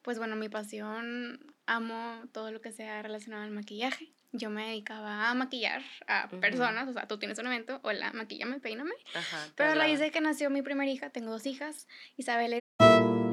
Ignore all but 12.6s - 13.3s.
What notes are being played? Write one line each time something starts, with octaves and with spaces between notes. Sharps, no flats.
A#2 G3 A#3 E4 A4 E5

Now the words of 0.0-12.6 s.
Pues bueno, mi pasión, amo todo lo que sea relacionado al maquillaje. Yo me dedicaba a maquillar a personas, o sea, tú tienes un evento, hola, maquillame, peíname. Ajá, Pero a raíz de que nació mi primera hija, tengo dos hijas, Isabela y